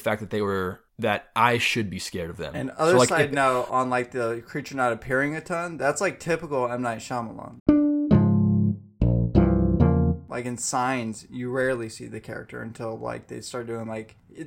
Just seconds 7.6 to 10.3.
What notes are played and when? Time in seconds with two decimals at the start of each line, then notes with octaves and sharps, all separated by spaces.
7.69 D4
8.11 G#2 C#3 F3 G#3
9.01 A#1
9.35 C2 G2 E3 F3
9.80 E2 C#3 F3 A#3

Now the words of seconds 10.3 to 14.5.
Like in Signs, you rarely see the character until like they start doing like